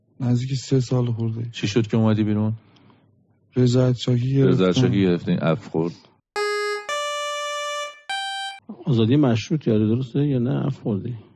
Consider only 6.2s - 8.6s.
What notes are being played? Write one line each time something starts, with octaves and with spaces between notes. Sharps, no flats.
G#4
D5
G5